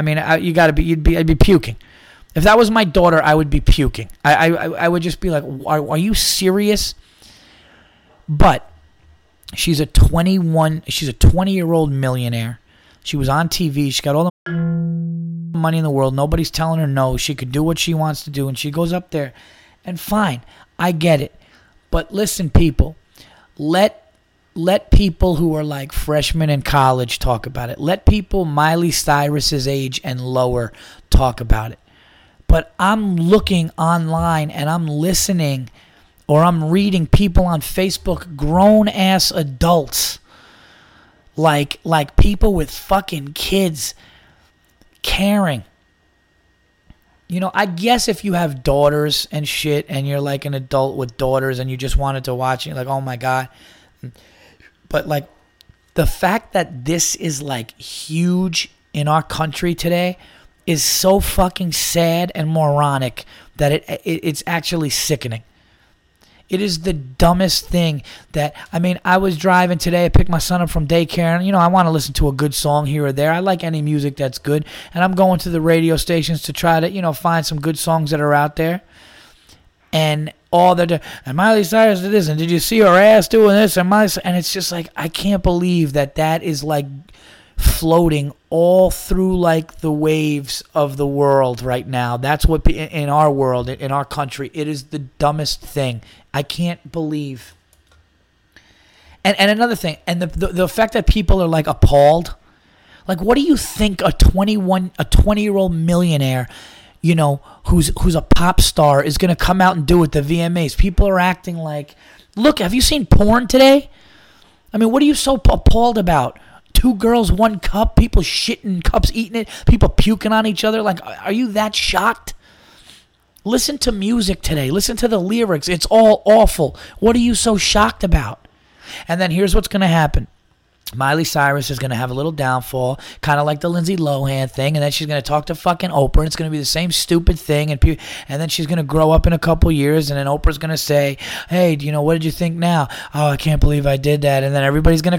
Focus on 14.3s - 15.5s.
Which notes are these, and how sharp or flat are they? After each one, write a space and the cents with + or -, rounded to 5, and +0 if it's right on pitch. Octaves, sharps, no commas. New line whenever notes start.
E3 +15 F4 +0